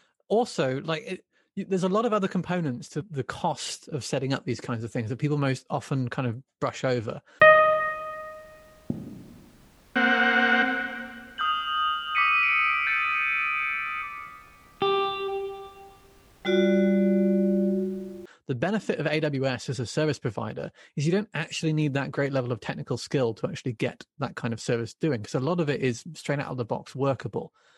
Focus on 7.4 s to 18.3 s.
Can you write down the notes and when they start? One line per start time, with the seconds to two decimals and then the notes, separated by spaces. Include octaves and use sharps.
7.42 D#5
9.96 A#3 C4 F#5
11.38 D#6 F6 G6 F#7
12.15 D6 E6 B6 C#7 D#7
12.43 D7
12.87 G6 A6 C#7
14.82 G4
16.45 G3 F4 F#4 D5